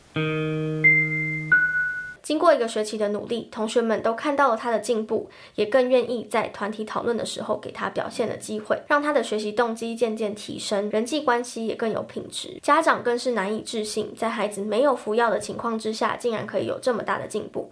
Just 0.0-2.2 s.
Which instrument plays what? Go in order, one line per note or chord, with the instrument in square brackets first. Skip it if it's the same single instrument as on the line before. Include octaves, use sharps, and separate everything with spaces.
[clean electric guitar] D#3
[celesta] C7
F#6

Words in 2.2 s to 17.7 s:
经过一个学期的努力，同学们都看到了他的进步，也更愿意在团体讨论的时候给他表现的机会，让他的学习动机渐渐提升，人际关系也更有品质。家长更是难以置信，在孩子没有服药的情况之下，竟然可以有这么大的进步。